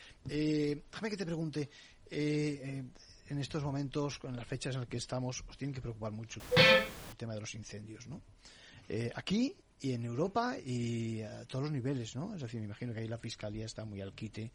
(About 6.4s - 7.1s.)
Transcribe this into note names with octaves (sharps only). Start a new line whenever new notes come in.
B4
A3 C5